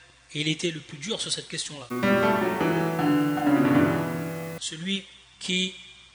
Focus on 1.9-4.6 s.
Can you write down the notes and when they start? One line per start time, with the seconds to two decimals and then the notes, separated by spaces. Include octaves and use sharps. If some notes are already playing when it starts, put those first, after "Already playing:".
Already playing: B2
2.03 G3
2.23 A3
2.41 F#3
2.60 E3
2.99 D3
3.37 D3
3.46 C#3
3.56 B2
3.65 G2
3.75 E3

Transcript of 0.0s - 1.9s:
et il était le plus dur sur cette question-là.